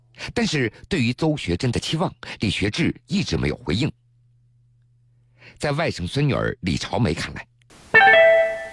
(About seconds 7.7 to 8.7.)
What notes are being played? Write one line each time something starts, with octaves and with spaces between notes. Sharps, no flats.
A4
G5
A4
E5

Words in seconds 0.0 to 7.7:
但是对于邹学珍的期望，李学志一直没有回应。在外甥孙女儿李朝梅看来，